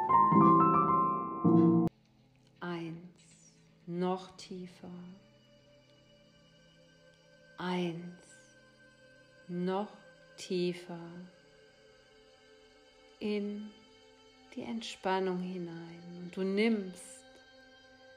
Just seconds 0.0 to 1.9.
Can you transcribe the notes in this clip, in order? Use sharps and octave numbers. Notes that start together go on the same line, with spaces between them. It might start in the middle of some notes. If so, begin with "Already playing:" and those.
Already playing: G5 A5
C6
A#5
A1 A2 G3 C4 C6
D6
C6
E6
D6
C6
A#1 A2 E3 A#3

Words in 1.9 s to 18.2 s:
Eins, noch tiefer. Eins, noch tiefer in die Entspannung hinein und du nimmst